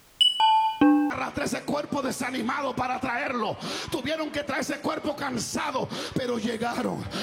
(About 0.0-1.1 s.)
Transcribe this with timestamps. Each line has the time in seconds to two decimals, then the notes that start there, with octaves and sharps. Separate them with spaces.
0.21 F#7
0.40 A5
0.81 D4